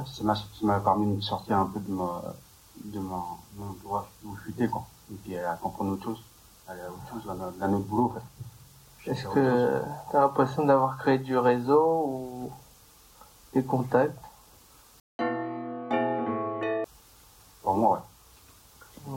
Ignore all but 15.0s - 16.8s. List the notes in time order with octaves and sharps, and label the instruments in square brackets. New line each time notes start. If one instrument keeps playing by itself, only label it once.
[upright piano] B2 [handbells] B3 E4 B4 F5
[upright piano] B2 [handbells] E4 G#4 C5 E5 G#5
[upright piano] B2
A2
[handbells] E4 A4 E5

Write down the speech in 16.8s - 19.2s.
Pour moi ouais.